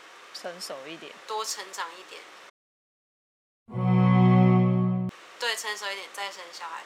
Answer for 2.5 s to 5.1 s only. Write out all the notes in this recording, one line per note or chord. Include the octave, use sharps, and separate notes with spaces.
B2 F#3